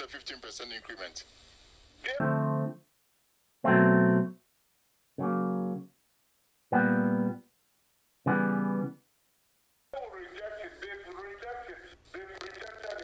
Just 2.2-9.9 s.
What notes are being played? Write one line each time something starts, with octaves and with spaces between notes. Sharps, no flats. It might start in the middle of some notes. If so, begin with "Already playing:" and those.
Already playing: D3 F3 A3 C4
B2 F#3 A3 C4
C#3 F#3 A#3
A#2 G3 B3
C#3 E3 G3 B3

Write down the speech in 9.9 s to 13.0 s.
will reject it. They will reject it. They rejected